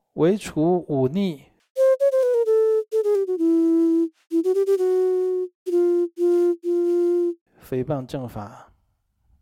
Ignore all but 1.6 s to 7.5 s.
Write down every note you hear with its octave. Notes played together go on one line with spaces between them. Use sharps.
C5
C#5
C5
B4
A#4
A4
A4
G#4
G4
F#4
E4
E4
F#4
G4
G4
F#4
F#4
F4
F4
F4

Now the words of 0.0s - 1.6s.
唯除忤逆、